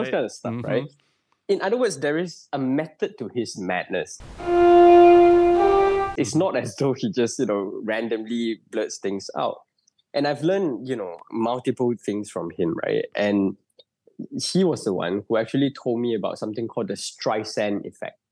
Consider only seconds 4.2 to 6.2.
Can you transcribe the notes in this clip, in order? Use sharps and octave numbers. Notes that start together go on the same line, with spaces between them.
F4
G4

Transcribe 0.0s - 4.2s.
those kind of stuff, mm-hmm. right? In other words, there is a method to his madness.